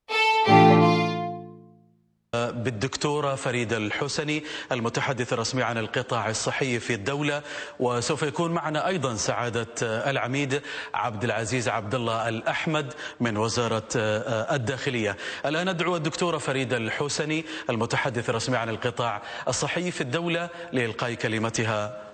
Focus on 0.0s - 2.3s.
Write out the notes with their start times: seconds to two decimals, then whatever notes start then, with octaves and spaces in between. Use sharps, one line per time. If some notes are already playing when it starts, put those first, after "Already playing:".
0.12 A4
0.47 A2 E3 A3 D4 F4 G4
0.83 F4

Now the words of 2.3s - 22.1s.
بالدكتورة فريدة الحسني المتحدث الرسمي عن القطاع الصحي في الدولة وسوف يكون معنا أيضا سعادة العميد عبد العزيز عبد الله الأحمد من وزارة الداخلية. الآن أدعو الدكتورة فريدة الحسني المتحدث الرسمي عن القطاع الصحي في الدولة لإلقاء كلمتها.